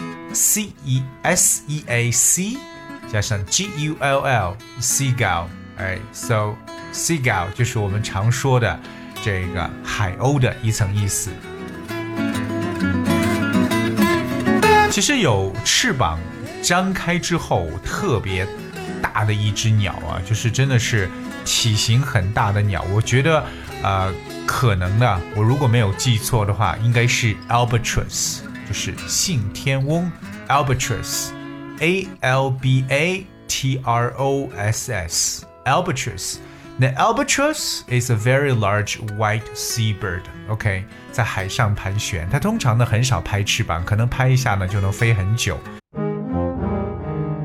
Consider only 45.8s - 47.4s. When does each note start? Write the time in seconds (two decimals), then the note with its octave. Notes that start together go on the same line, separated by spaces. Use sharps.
45.93 D#3 G#3
46.26 F2 C3 F3 C4
46.55 C2 F2 A#2 G3 G#3
46.97 D3 D#3 G#3